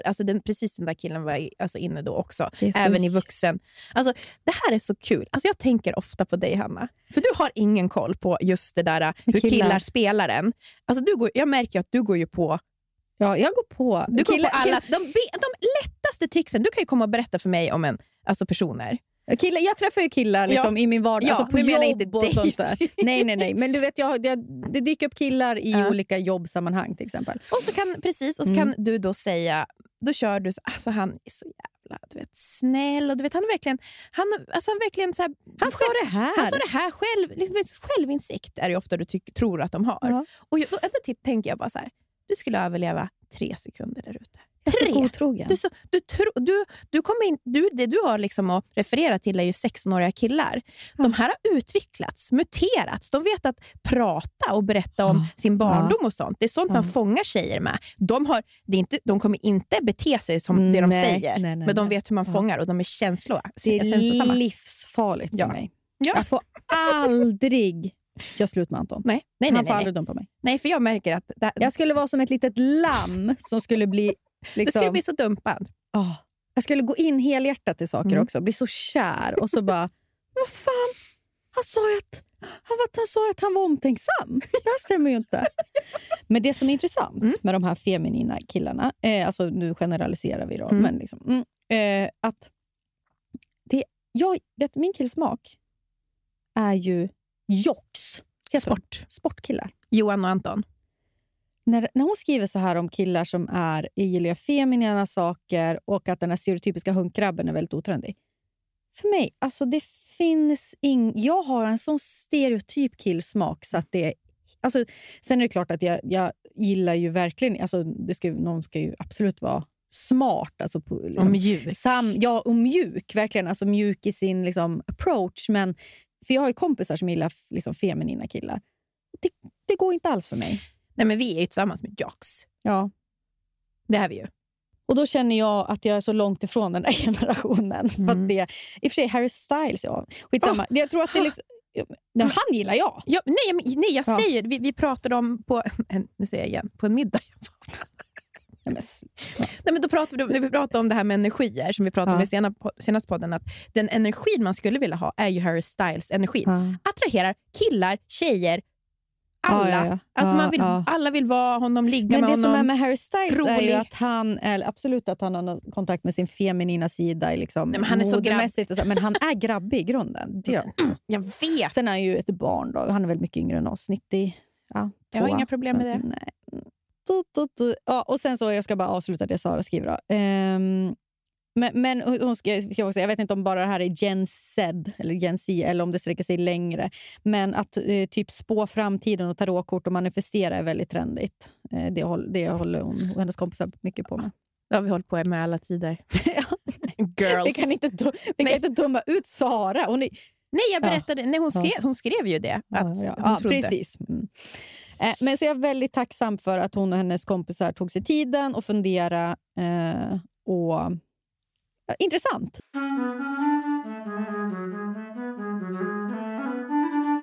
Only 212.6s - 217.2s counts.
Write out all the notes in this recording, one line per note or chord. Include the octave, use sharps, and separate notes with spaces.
C#4
B3
C#4
C#4
D4
D4
A3
G#3
A3
G#3
F#3
G#3
A3
B3
G#3
F#3
F#3
G#3
B3
A3
C#4
B3
D4
E4
D4
D4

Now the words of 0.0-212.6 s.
Alltså den, precis den där killen var i- alltså inne då också. Även i vuxen. Alltså, det här är så kul. Alltså, jag tänker ofta på dig, Hanna. För du har ingen koll på just det där hur Killar. killar, spelar den. Alltså, du går, jag märker att du går ju på, Ja, jag går på... du går killar, på alla, de, de lättaste tricksen. Du kan ju komma och berätta för mig om en, alltså personer. Killar, jag träffar ju killar liksom, Ja. i min vardag, Ja, alltså på menar jobb inte och sånt där. Nej, nej, nej. Men du vet, jag, jag, det dyker upp killar i Ja. olika jobbsammanhang till exempel. Och så kan, precis, och så Mm. kan du då säga, då kör du, så- alltså han är så jävla du vet, snäll och du vet, han är verkligen, han, alltså han verkligen så här, Han sa det här. Han sa det här själv, liksom, självinsikt är det ofta du tyck, tror att de har. Ja. Och jag- då, då tänker jag bara så här, du skulle överleva tre sekunder där ute. Jag är så Tre! godtrogen. Du, så, du, tro, du, du kommer in, du, det du har liksom att referera till är ju 16-åriga killar. De här har utvecklats, muterats. De vet att prata och berätta om sin barndom och sånt. Det är sånt man fångar tjejer med. De, har, det inte, de kommer inte bete sig som det de Nej, säger, nej, nej, men de vet hur man fångar och de är känslor, det är livsfarligt för Ja. mig. Ja. Jag får aldrig göra slut med Anton. Nej, nej, Han nej. får nej. aldrig dumpa mig. nej, för jag märker att det, Jag skulle vara som ett litet lamm som skulle bli... du Liksom, skulle bli så dumpad. Ah. jag skulle gå in helhjärtat i saker Mm. också, bli så kär och så bara, vad fan, han sa ju att han, var, han, sa att han var omtänksam. Det här stämmer ju inte. Men det som är intressant Mm. med de här feminina killarna, eh, alltså nu generaliserar vi då, Mm. men liksom, mm, eh, att det, jag, vet, min killsmak är ju jocks. Sport. Sportkillar. Johan och Anton. När, när hon skriver så här om killar som är gillar feminina saker och att den här stereotypiska hunkgrabben är väldigt otrendig. För mig, alltså det finns ing, Jag har en sån stereotyp killsmak så att det Alltså, sen är det klart att jag, jag gillar ju verkligen... Alltså, det ska, någon ska ju absolut vara smart. Alltså på, liksom, Och mjuk. Sam, ja, och mjuk. Verkligen. Alltså mjuk i sin liksom, approach. Men, för jag har ju kompisar som gillar liksom, feminina killar. Det, det går inte alls för mig. Nej, men vi är ju tillsammans med Jocks. Ja. Det är vi ju. Och då känner jag att jag är så långt ifrån den där generationen. För att det, I och för sig, Harry Styles, ja. Skitsamma. Det, jag tror att det liksom, ja, han gillar jag. Ja, nej, men- nej, jag Ja. säger, vi, vi pratade om på, en, nu säger jag igen, på en middag. Nej, men, s- Nej, men då pratade vi, vi pratade om det här med energier, som vi pratade om Ja. i sena, senaste podden, att den energin man skulle vilja ha är ju Harry Styles-energin. Ja. Attraherar killar, tjejer, alla. Ja, ja, ja. Alltså man vill, ja. Alla vill vara honom, ligga Men med det som honom. är med Harry Styles är ju rolig. att han, eller absolut att han har kontakt med sin feminina sida, liksom, Nej, men han är så och så, men han är grabbig i grunden. Det. Jag vet. Sen är han ju ett barn, då. han är väl mycket yngre än oss, 90. Ja, Jag har inga problem med det. Nej. Ja, och sen så, jag ska bara avsluta det Sara skriver. Då. Men, men hon skrev, också, jag vet inte om bara det här är Gen Z, eller Gen Z, eller om det sträcker sig längre. Men att eh, typ spå framtiden och tarotkort och manifestera är väldigt trendigt. Eh, det, håll, det håller hon och hennes kompisar mycket på med. Det har vi hållit på med alla tider. Vi Girls. kan inte, do- vi kan inte döma ut Sara. Hon är, Nej, jag berättade, nej, hon, skrev, hon skrev ju det. Att Ja, ja. hon ja, precis. Mm. Eh, men så jag är väldigt tacksam för att hon och hennes kompisar tog sig tiden att fundera. Eh, och, ja, intressant.